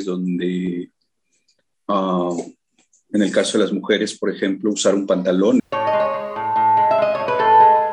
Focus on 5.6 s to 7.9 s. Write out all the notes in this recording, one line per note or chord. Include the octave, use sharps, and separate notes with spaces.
A2 C#5
D#5
G#3
C#5
G#3
A2
A2
G#3
E5
G#3 D#5
A2 C#5
B4
A2 A4
G#3